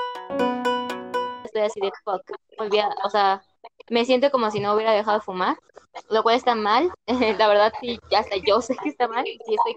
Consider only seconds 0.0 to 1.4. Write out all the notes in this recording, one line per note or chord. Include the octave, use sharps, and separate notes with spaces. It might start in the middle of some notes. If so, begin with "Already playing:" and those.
Already playing: B4
F#3
C#4
B3 B4
B4
F#3
B4